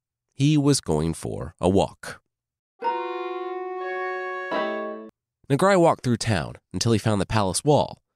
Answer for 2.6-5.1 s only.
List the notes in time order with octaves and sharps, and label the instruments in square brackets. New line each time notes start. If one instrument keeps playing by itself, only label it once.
[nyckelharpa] F4 [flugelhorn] F#4 [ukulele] B4 A#5
[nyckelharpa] C#5
[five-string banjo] A3 E4 [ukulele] G4 D#5 B5